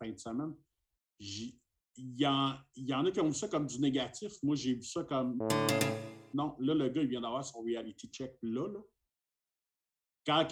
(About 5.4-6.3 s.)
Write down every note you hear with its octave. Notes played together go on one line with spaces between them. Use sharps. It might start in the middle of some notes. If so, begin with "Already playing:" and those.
Already playing: A2
D3
C#3
C#3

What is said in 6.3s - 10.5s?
non. Là, le gars, il vient d'avoir son reality check là. là. Quand